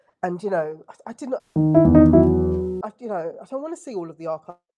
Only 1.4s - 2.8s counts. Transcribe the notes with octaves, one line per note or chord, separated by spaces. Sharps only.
D#3
E4
E2
D#4
F#3 E4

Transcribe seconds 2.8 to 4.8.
I, you know, I don't want to see all of the archives.